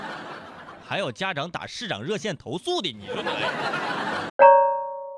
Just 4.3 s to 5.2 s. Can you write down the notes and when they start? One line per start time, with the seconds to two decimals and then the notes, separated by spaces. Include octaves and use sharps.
4.39 C#5 D5 A#5 C#6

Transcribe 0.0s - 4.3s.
还有家长打市长热线投诉的，你说？